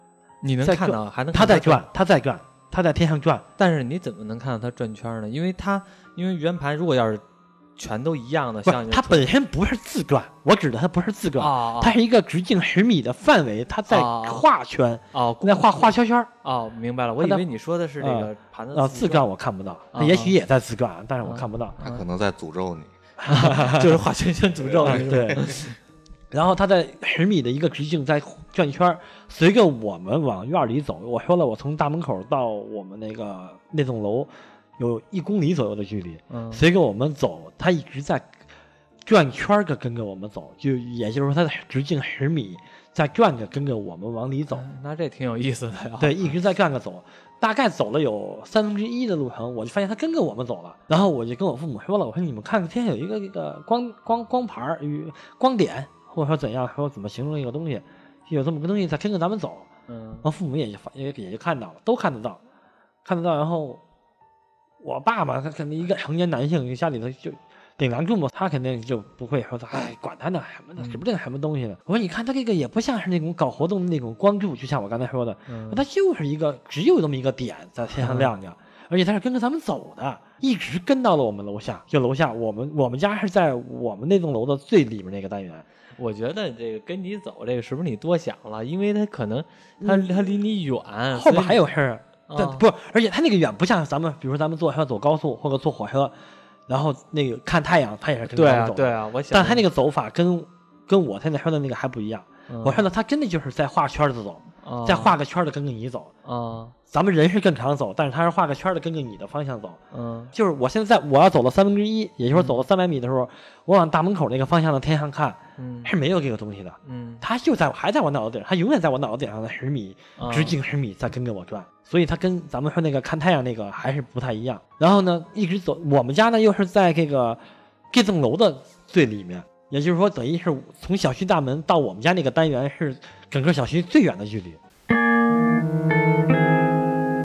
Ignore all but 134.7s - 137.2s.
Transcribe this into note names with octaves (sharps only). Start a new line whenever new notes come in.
A#3 D5 G#5
D#3 E3
A4
C4 G#4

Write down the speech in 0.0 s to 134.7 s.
你能看到，还能它在转，它在转，它在天上转。但是你怎么能看到它转圈呢？因为它因为圆盘如果要是全都一样的，像，它本身不是自转，我指的它不是自转，哦它是一个直径十米的范围，它在哦画圈，哦在画画圈圈儿。哦，明白了，我以为你说的是这个盘子啊，自转我看不到，啊也许也在自转，但是我看不到。它可能在诅咒你。就是画圈圈诅咒你。对，然后它在十米的一个直径在转圈儿，随着我们往院里走，我说了，我从大门口到我们那个那栋楼有一公里左右的距离，嗯随着我们走，它一直在转圈儿个跟着我们走，就也就是说它的直径十米，在转着跟着我们往里走。那这挺有意思的呀。对，一直在转着走，大概走了有三分之一的路程，我就发现它跟着我们走了。然后我就跟我父母说了，我说你们看天上有一个这个光光光盘儿与光点，或者说怎样说怎么形容一个东西，有这么个东西在跟着咱们走。嗯然后父母也就也也就看到了，都看得到，看得到。然后我爸爸他肯定一个成年男性，家里头就顶梁柱嘛，他肯定就不会说哎管他呢什么的，指不定什么东西呢。我说你看他这个也不像是那种搞活动的那种光柱，就像我刚才说的，嗯它就是一个只有这么一个点在天上亮着，而且他是跟着咱们走的，一直跟到了我们楼下。就楼下，我们我们家是在我们那栋楼的最里面那个单元。我觉得这个跟你走这个是不是你多想了？因为他可能他他离你远，嗯后边还有事儿，但啊不是，而且它那个远不像咱们，比如说咱们坐车走高速或者坐火车，然后那个看太阳，它也是跟对啊对啊，我想，但他那个走法跟跟我现在说的那个还不一样。嗯我看到他真的就是在画圈子走，啊再画个圈的跟着你走。啊咱们人是正常走，但是他是画个圈的跟着你的方向走。嗯就是我现在在我要走了三分之一，也就是说走了三百米的时候，我往大门口那个方向的天上看，嗯是没有这个东西的。嗯它就在还在我脑子顶上，它永远在我脑子顶上的十米，啊直径十米在跟着我转，所以它跟咱们说那个看太阳那个还是不太一样。然后呢，一直走，我们家呢又是在这个这栋楼的最里面，也就是说，等于是从小区大门到我们家那个单元是整个小区最远的距离。